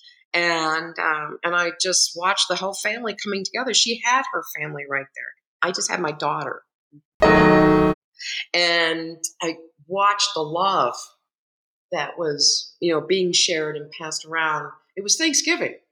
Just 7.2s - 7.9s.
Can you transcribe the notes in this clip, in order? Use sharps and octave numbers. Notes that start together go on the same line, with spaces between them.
D#3 F#3 A3 D#5